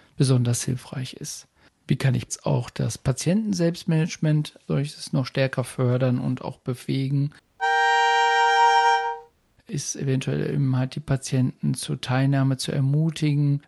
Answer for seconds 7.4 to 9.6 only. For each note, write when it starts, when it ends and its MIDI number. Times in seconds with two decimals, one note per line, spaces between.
7.62 9.22 70
7.62 9.22 79
7.62 9.22 82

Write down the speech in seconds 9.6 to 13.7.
Ist eventuell eben halt die Patienten zur Teilnahme zu ermutigen?